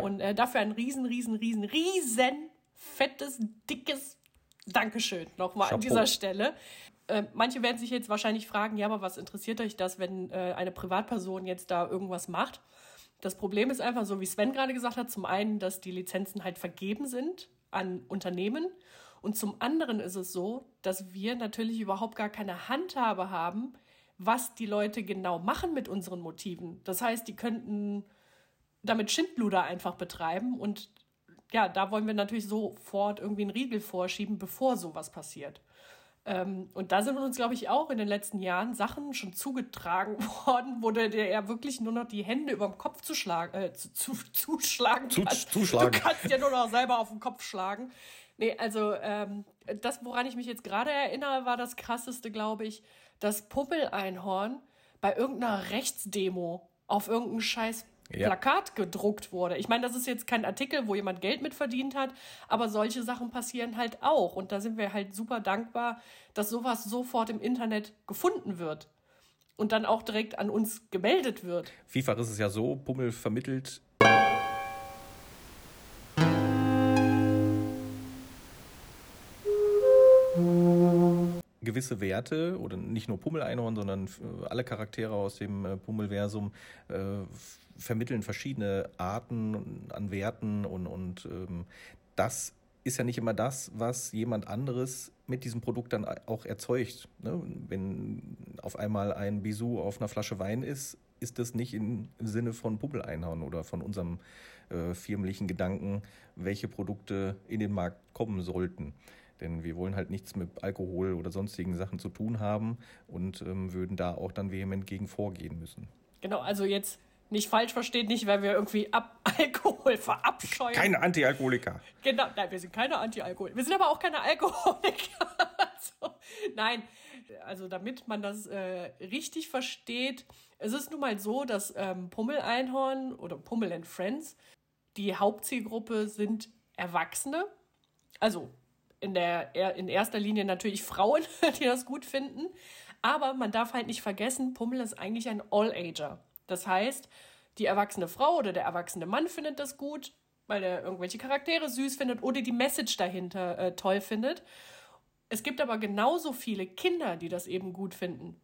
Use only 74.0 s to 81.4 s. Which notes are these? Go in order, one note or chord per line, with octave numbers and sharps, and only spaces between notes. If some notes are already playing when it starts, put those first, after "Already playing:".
C#5 G5
G#2 D#3 E3 C4 G#4
G#5
G#4
C5
F3